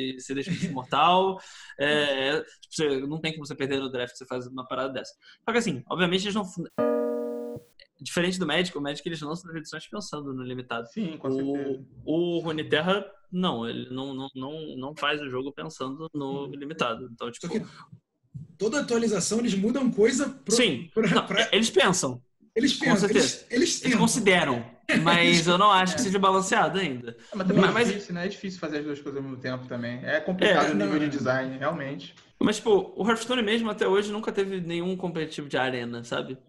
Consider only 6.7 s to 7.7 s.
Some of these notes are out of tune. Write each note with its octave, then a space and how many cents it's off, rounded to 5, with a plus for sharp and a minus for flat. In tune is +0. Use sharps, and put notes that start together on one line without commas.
A#3 +40 C#4 +30 D#5 -40